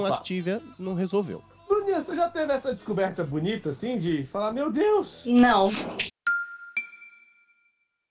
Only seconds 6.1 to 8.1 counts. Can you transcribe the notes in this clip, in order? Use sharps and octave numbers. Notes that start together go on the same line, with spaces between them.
F6
D7